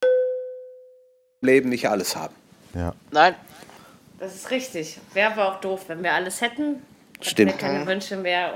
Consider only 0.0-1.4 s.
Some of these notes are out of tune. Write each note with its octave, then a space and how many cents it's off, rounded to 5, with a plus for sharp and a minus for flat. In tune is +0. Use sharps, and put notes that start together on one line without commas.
B4 +45